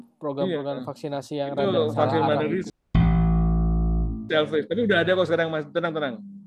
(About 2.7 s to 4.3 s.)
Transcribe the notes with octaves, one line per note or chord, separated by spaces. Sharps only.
A1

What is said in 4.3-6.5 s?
self tapi udah ada kok sekarang mas tenang tenang